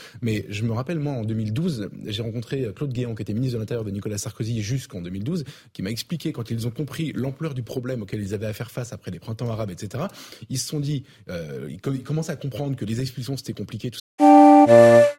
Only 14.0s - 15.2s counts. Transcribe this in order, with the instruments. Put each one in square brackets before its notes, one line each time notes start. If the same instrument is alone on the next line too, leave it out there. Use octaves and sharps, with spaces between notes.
[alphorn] D4 [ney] G5
[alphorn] A#2 [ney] D5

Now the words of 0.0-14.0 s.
Mais je me rappelle, moi, en 2012, j'ai rencontré Claude Guéant, qui était ministre de l'Intérieur de Nicolas Sarkozy jusqu'en 2012, qui m'a expliqué quand ils ont compris l'ampleur du problème auquel ils avaient à faire face après les printemps arabes, etc. Ils se sont dit, euh, ils commencent à comprendre que les expulsions c'était compliqué, tout